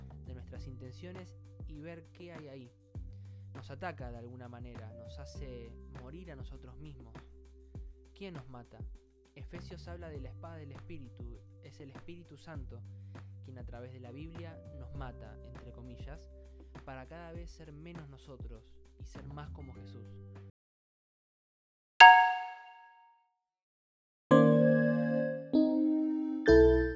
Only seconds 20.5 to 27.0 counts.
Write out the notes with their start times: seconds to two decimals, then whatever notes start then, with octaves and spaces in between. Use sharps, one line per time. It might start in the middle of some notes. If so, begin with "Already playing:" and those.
22.00 F#5 A#5 G#6 F7
24.31 D#3 A#3 C#4 C5 D5 G#6
25.53 C4 D#4
26.46 B1 E4 A4 G6 A6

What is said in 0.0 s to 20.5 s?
de nuestras intenciones y ver qué hay ahí. Nos ataca de alguna manera, nos hace morir a nosotros mismos. ¿Quién nos mata? Efesios habla de la espada del Espíritu, es el Espíritu Santo quien a través de la Biblia nos mata, entre comillas, para cada vez ser menos nosotros y ser más como Jesús.